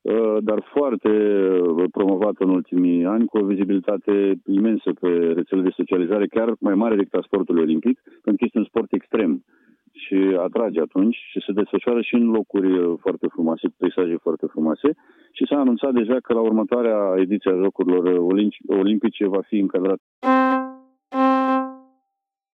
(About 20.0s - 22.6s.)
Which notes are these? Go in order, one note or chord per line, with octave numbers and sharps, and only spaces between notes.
C4
C4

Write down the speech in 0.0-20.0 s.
dar foarte promovată în ultimii ani, cu o vizibilitate imensă pe rețele de socializare, chiar mai mare decât a sportului olimpic, pentru că este un sport extrem și atrage atunci și se desfășoară și în locuri uh, foarte frumoase, cu peisaje foarte frumoase și s-a anunțat deja că la următoarea ediție a Jocurilor uh, Olimpice va fi încadrat